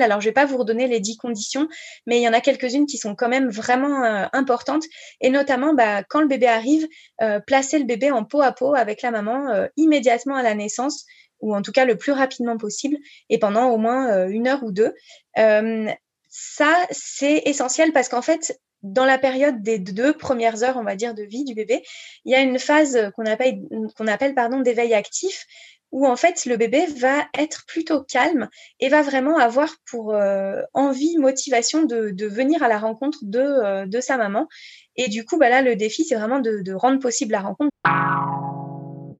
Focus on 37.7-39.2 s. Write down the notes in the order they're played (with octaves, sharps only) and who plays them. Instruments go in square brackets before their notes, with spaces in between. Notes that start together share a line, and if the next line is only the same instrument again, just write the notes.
[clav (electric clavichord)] C#3 E3 F#3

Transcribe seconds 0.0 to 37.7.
Alors, je vais pas vous redonner les dix conditions, mais il y en a quelques-unes qui sont quand même vraiment importantes et notamment, bah, quand le bébé arrive, placer le bébé en peau à peau avec la maman immédiatement à la naissance ou en tout cas le plus rapidement possible et pendant au moins une heure ou deux. ça, c'est essentiel parce qu'en fait, dans la période des deux premières heures, on va dire, de vie du bébé, il y a une phase qu'on appelle, pardon, d'éveil actif, où en fait le bébé va être plutôt calme et va vraiment avoir pour euh, envie, motivation de, venir à la rencontre de, euh, de sa maman. Et du coup, bah là, le défi, c'est vraiment de, de, rendre possible la rencontre,